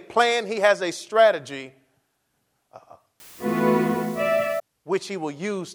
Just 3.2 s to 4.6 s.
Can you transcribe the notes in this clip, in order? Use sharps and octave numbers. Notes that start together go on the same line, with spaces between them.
E3 A3 B3 F4 F#4 B4
D5 E5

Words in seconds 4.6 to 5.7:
which He will use